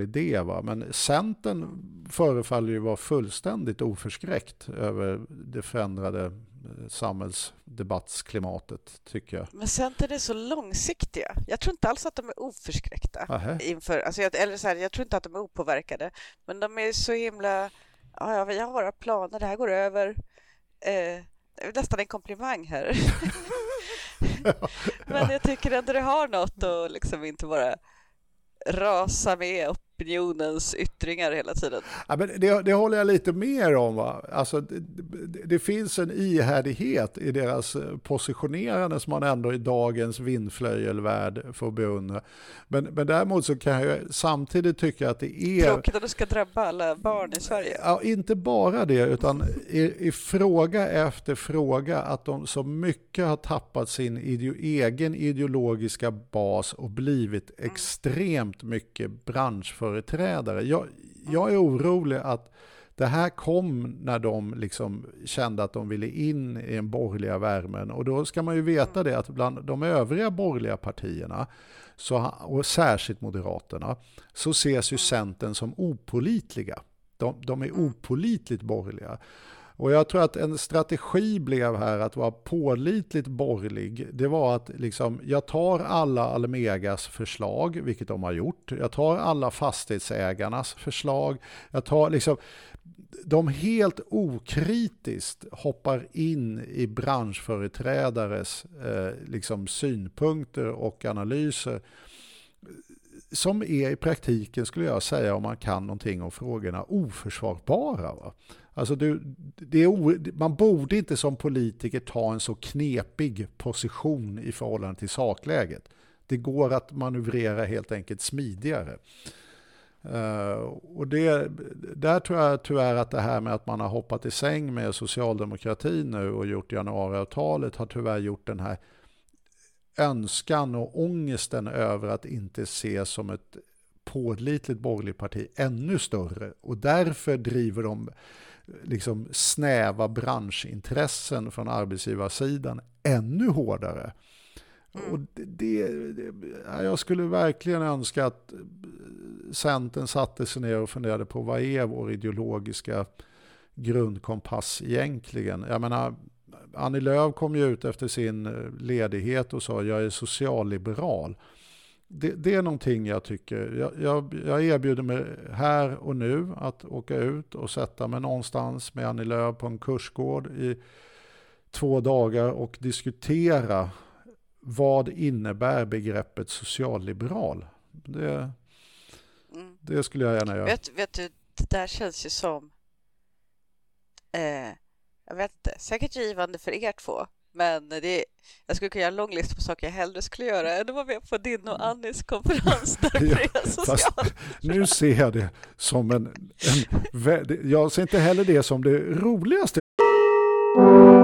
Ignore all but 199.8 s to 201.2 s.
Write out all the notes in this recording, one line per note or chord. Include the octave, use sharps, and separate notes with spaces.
G#4 A#4 A#5
G3 B3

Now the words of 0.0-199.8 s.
idé. Va? Men Centern förefaller ju vara fullständigt oförskräckt över det förändrade eh, samhällsdebattsklimatet tycker jag. Men Centern är så långsiktiga. Jag tror inte alls att de är oförskräckta. Inför, alltså jag, eller så här, jag tror inte att de är opåverkade. Men de är så himla... Ja, jag har våra planer, det här går över. Eh, det är nästan en komplimang här. Men jag tycker ändå det har något att liksom inte bara rasa med opinionens yttringar hela tiden. Ja, men det, det håller jag lite mer om. Va? Alltså, det, det, det, finns en ihärdighet i deras eh, positionerande som man ändå i dagens vindflöjelvärld får beundra. Men, men däremot så kan jag samtidigt tycka att det är... Tråkigt att det ska drabba alla barn i Sverige. Ja, inte bara det, utan i, i fråga efter fråga att de så mycket har tappat sin ideo, egen ideologiska bas och blivit mm. extremt mycket branschföretag företrädare. Jag, jag är orolig att det här kom när de liksom kände att de ville in i den borgerliga värmen. Och då ska man ju veta det att bland de övriga borgerliga partierna, så, och särskilt Moderaterna, så ses ju Centern som opolitliga. De, de är opolitligt borgerliga. Och jag tror att en strategi blev här att vara pålitligt borgerlig. Det var att liksom, jag tar alla Almegas förslag, vilket de har gjort. Jag tar alla fastighetsägarnas förslag. Jag tar liksom, de helt okritiskt hoppar in i branschföreträdares eh, liksom synpunkter och analyser som är i praktiken, skulle jag säga, om man kan någonting om frågorna, oförsvarbara. Va? Alltså du, det är man borde inte som politiker ta en så knepig position i förhållande till sakläget. Det går att manövrera helt enkelt smidigare. Uh, och det, där tror jag tyvärr att det här med att man har hoppat i säng med socialdemokratin nu och gjort januariavtalet har tyvärr gjort den här önskan och ångesten över att inte ses som ett pålitligt borgerligt parti ännu större. Och därför driver de liksom snäva branschintressen från arbetsgivarsidan ännu hårdare. Mm. Och det, det, det, jag skulle verkligen önska att Centern satte sig ner och funderade på vad är vår ideologiska grundkompass egentligen. Jag menar, Annie Lööf kom ju ut efter sin ledighet och sa jag är socialliberal. Det, det är någonting jag tycker. Jag, jag, jag, erbjuder mig här och nu att åka ut och sätta mig någonstans med Annie Lööf på en kursgård i två dagar och diskutera vad innebär begreppet socialliberal? Det, mm. det skulle jag gärna göra. Vet, vet du, det där känns ju som, eh, jag vet inte, säkert givande för er två. Men det, jag skulle kunna göra en lång lista på saker jag hellre skulle göra än att vara med på din och Annis konferens där ja, social. Nu ser jag det som en, en, Jag ser inte heller det som det roligaste